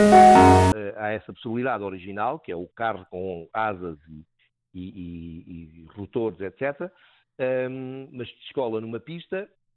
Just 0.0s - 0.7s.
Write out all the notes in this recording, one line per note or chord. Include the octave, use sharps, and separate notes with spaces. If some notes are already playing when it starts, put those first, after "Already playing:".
Already playing: G#3
F#4
F#2